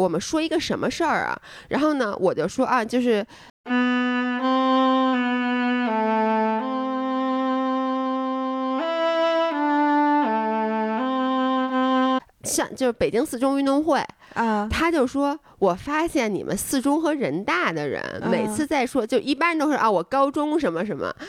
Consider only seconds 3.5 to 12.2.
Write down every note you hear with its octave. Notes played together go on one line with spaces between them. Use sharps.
B3
C4
B3
A3
C4
E4
D4
A3
C4
C4